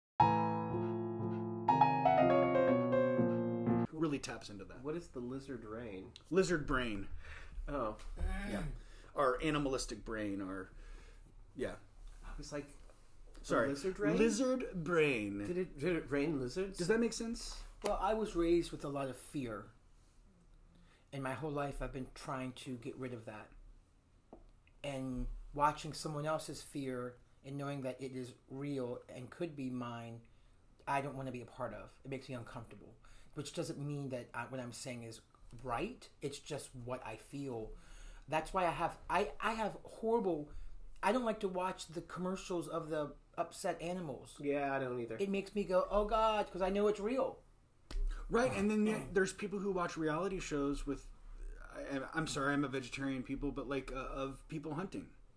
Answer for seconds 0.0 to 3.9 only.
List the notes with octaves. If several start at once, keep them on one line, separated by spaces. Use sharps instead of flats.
A2 E3 G#5 A#5
A2 F3
A2 F3
C3 D#3 G#5 A#5
G#5 A#5
E5 F#5
C3 F3 D#5 F5
C#5
C#5
C5
B2 C#5
C5
A#2 F3
A#2 F3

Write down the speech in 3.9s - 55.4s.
Really taps into that. What is the lizard brain? Lizard brain Oh, Yeah. or animalistic brain our. yeah. I was like, Sorry. lizard brain? Lizard brain. did it, did it rain lizards? Does that make sense? Well, I was raised with a lot of fear. And my whole life I've been trying to get rid of that. And watching someone else's fear and knowing that it is real and could be mine, I don't want to be a part of. It makes me uncomfortable. Which doesn't mean that I, what I'm saying is right. It's just what I feel. That's why I have I, I have horrible I don't like to watch the commercials of the upset animals. yeah, I don't either. It makes me go, "Oh god," because I know it's real. Right, and then yeah, there's people who watch reality shows with. I, I'm sorry, I'm a vegetarian people, but like uh, of people hunting